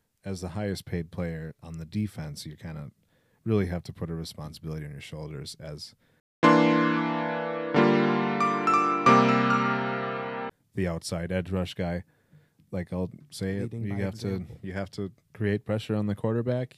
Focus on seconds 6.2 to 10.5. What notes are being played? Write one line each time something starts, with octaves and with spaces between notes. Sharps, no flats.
E3 A#3 D4 C6
D3 G3 A#3 F4
D6
E6
D6
C3 G3 A#3 D6
E6
F6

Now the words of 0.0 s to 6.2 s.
as the highest paid player on the defense. You kind of really have to put a responsibility on your shoulders as